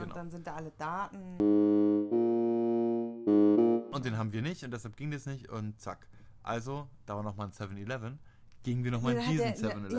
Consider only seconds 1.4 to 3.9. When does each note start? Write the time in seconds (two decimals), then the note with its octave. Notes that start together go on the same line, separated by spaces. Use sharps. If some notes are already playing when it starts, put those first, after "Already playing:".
Already playing: G#2
2.11 A#2
3.27 G#2
3.57 A#2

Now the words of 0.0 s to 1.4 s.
und dann sind da alle Daten.